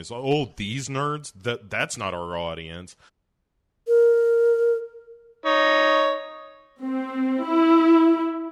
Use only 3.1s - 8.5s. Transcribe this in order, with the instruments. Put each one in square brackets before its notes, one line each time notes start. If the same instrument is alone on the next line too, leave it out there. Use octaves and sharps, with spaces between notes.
[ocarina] A#4
[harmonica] D#4 C#5
[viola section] C4
E4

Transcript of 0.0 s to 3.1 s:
Is oh these nerds that that's not our audience.